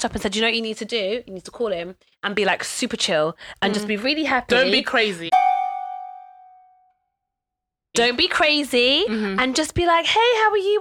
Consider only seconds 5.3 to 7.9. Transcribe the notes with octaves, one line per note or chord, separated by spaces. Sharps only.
F#5 G5 D6 D#6